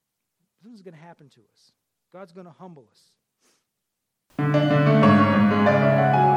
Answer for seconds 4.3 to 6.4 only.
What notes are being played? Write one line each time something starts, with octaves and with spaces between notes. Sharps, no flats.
D3
D4
D3
A3
G#2 C#5
C#4
G#2
G#3
C#3 D5
C#4 E5
C#3 F#5
F#3 G#5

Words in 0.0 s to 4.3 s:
something's going to happen to us. God's going to humble us.